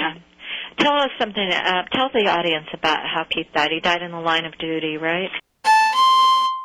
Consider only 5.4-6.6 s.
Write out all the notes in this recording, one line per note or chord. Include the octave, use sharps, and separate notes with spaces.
A5
C6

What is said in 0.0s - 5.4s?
Yeah. Tell us something. Uh, tell the audience about how Keith died. He died in the line of duty, right?